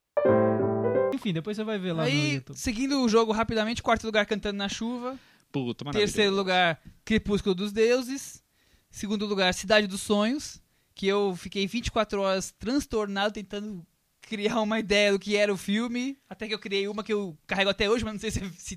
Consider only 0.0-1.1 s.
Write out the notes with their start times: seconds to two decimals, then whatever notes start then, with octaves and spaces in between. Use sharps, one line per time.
0.17 D5
0.25 A2 G3 C5
0.59 A2 G3
0.84 B4
0.94 G3 C5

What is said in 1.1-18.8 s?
Enfim, depois você vai ver lá no Aí, YouTube. seguindo o jogo rapidamente, quarto lugar Cantando na Chuva. Puta. Terceiro lugar, Crepúsculo dos Deuses. Segundo lugar, Cidade dos Sonhos. Que eu fiquei 24 horas transtornado tentando criar uma ideia do que era o filme. Até que eu criei uma que eu carrego até hoje, mas não sei se, se